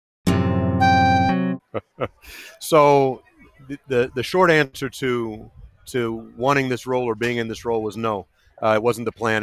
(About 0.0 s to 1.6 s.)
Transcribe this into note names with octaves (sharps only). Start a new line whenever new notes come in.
F#2 A2 C3 F3 C4
G5
F#3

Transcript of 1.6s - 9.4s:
so the, the, the short answer to to wanting this role or being in this role was no. Uh, it wasn't the plan.